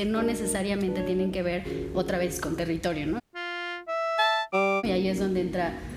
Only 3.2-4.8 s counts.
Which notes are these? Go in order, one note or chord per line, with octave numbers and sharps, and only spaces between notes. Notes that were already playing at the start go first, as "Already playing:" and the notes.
F4
E5
A5
G3 D6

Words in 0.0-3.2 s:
no necesariamente tienen que ver otra vez con territorio, ¿no?